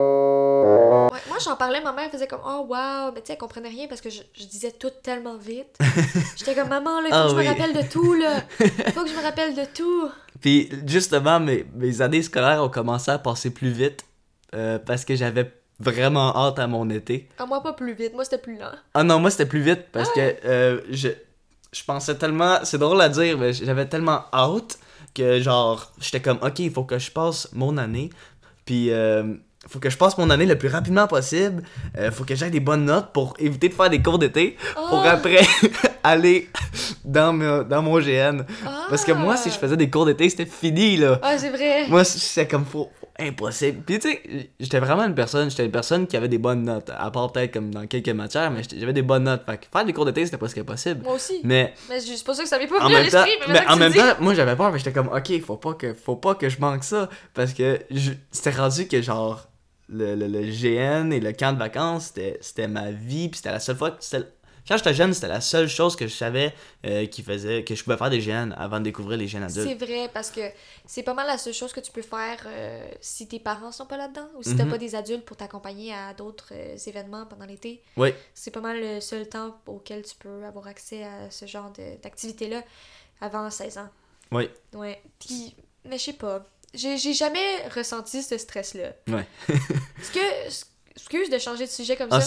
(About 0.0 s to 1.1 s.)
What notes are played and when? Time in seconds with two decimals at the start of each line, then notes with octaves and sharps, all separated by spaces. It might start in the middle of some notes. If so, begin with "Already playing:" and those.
Already playing: C#3
0.63 G#2
0.77 A#2
0.91 B2